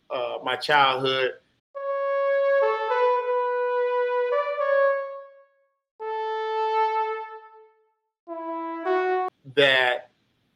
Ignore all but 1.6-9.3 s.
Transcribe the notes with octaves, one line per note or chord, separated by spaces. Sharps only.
C#5
A4
B4
B4
D5
C#5
A4
E4
F#4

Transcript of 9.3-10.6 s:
that